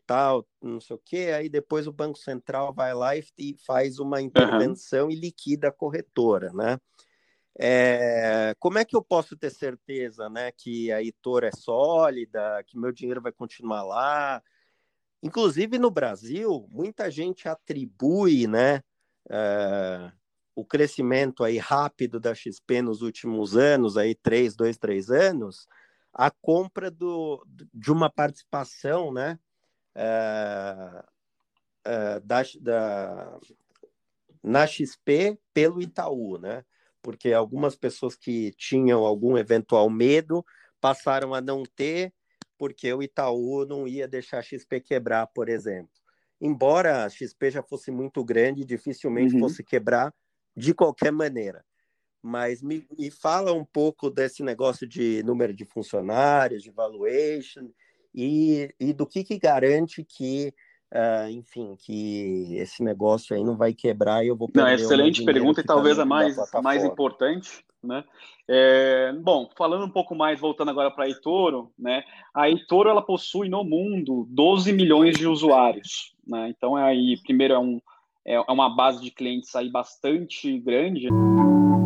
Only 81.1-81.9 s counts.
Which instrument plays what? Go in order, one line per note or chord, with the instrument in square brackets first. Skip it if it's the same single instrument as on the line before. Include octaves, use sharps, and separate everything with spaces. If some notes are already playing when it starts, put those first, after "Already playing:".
Already playing: [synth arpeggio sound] A2 F#3 [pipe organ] E4
[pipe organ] D4